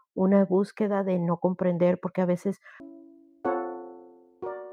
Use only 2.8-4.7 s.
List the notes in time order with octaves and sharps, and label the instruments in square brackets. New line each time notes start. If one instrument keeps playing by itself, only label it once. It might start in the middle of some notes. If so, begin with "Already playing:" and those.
Already playing: [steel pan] C#4 E4
C4 F4 A4 C#5 F#5
F#4 A#4 D5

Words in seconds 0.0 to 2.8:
una búsqueda de no comprender porque a veces